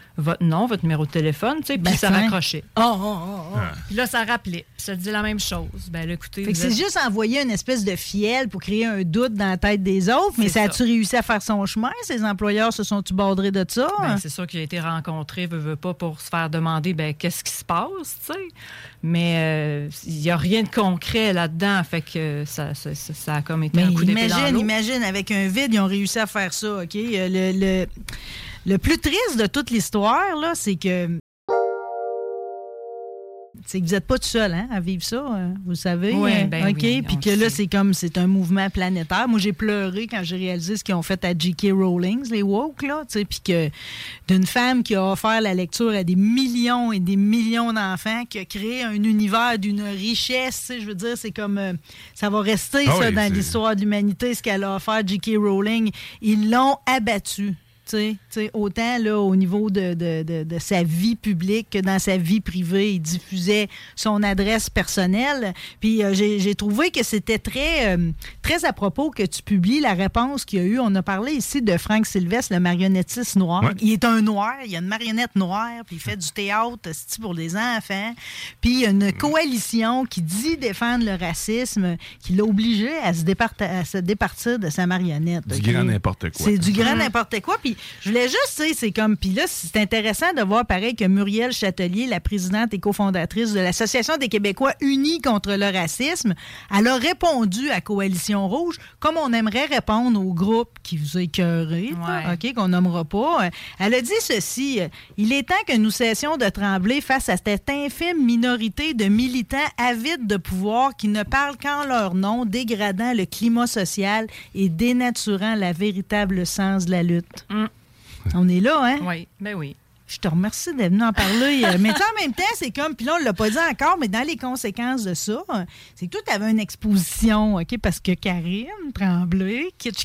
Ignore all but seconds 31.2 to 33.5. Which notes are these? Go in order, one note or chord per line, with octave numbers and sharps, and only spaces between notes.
G4 A#4 D5 F5